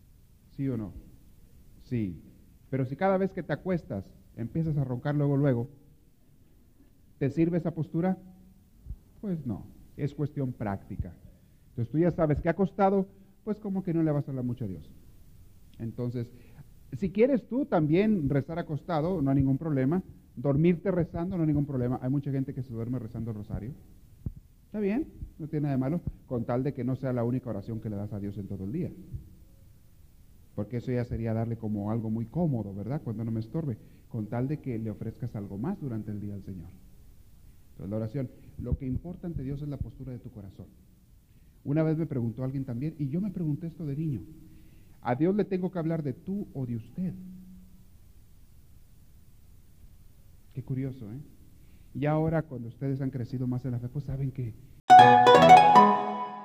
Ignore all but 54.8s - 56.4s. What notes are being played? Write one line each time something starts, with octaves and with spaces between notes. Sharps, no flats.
F#5
B2 B3 G#5
B4
E2 C#5
E5
F#5
G#5
G#3 B5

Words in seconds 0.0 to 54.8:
¿Sí o no? Sí. Pero si cada vez que te acuestas empiezas a roncar luego, luego, ¿te sirve esa postura? Pues no, es cuestión práctica. Entonces tú ya sabes que acostado, pues como que no le vas a hablar mucho a Dios. Entonces, si quieres tú también rezar acostado, no hay ningún problema. Dormirte rezando, no hay ningún problema. Hay mucha gente que se duerme rezando el rosario. Está bien, no tiene nada de malo, con tal de que no sea la única oración que le das a Dios en todo el día porque eso ya sería darle como algo muy cómodo, ¿verdad? Cuando no me estorbe, con tal de que le ofrezcas algo más durante el día al Señor. Entonces la oración, lo que importa ante Dios es la postura de tu corazón. Una vez me preguntó alguien también, y yo me pregunté esto de niño, ¿a Dios le tengo que hablar de tú o de usted? Qué curioso, ¿eh? Y ahora cuando ustedes han crecido más en la fe, pues saben que